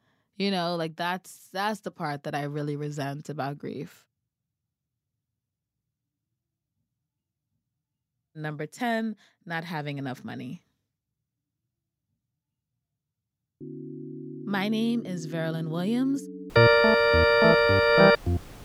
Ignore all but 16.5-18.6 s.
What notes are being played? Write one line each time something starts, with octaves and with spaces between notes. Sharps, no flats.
A#2 A#4 D5
A3
E2
E3 A3
G2
E3 G3
F2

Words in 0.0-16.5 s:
you know like that's that's the part that i really resent about grief number 10 not having enough money my name is Veralyn Williams,